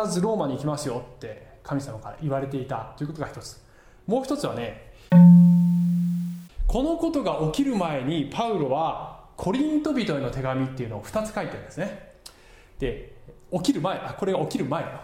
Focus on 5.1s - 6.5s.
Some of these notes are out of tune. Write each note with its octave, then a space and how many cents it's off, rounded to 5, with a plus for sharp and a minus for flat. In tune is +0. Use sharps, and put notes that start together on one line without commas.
F3 -5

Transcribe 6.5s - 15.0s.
このことが起きる前にパウロはコリント人への手紙っていうのを2つ書いてるんですね。で起きる前あこれが起きる前